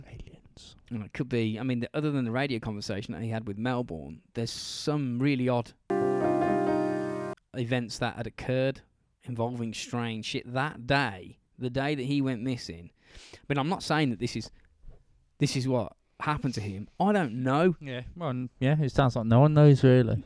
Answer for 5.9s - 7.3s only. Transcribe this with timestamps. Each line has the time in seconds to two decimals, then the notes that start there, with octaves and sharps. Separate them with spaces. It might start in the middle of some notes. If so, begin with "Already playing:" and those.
Already playing: C3 G3 D4 F4 G4
6.01 C3
6.20 D#4
6.24 C3 F4
6.41 F4
6.47 G3 D#4
6.67 D#4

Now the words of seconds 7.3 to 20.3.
events that had occurred involving strange shit that day, the day that he went missing. But I'm not saying that this is this is what happened to him. I don't know Yeah. Well, yeah. It sounds like no one knows really.